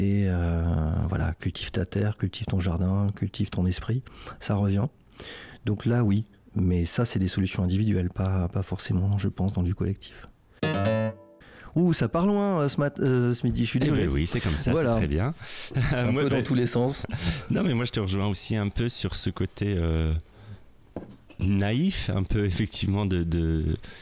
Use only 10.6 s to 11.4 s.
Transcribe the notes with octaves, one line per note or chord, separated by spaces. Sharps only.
D#3
G2
A2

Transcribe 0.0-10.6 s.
Et voilà, cultive ta terre, cultive ton jardin, cultive ton esprit. Ça revient. Donc là, oui. Mais ça, c'est des solutions individuelles, pas forcément, je pense, dans du collectif.